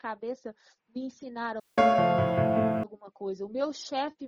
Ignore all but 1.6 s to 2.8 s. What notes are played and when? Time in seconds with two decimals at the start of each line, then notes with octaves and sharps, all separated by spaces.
1.77 A3 C#5 F5
1.98 F3
2.18 A2
2.37 A2
2.56 A3